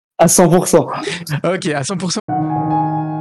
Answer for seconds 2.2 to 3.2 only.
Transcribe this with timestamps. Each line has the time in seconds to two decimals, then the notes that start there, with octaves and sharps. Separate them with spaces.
2.28 D#3 F#5
2.50 G#5
2.56 D#3
2.71 G#5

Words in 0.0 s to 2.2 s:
À 100%. Ok, à 100%.